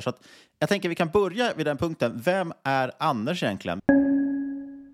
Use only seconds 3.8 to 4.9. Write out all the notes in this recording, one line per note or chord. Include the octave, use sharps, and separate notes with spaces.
C#4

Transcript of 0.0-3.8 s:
Så att jag tänker vi kan börja vid den punkten. Vem är Anders egentligen?